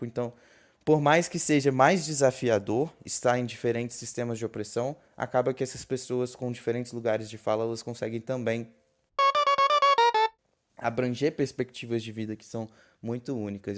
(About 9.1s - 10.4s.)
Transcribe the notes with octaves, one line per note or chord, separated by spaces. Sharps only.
C#5
D5
C#5
C#5
D5
C#5
A#4
A4